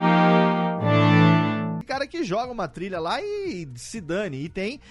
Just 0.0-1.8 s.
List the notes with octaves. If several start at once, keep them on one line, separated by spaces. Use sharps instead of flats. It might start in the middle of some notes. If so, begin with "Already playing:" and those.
Already playing: F3 A#3 D#4 G4
A2 E3 A3 D4